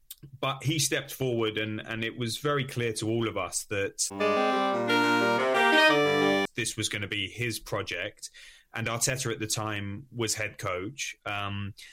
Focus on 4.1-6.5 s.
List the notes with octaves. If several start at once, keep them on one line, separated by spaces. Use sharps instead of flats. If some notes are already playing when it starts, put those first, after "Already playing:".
Already playing: G2
G#3 D5
C4
G3
A#2
D4 A#4
A#2
G3
C3
A#3 G4
D#4
D#5
D3 D5
G2
G3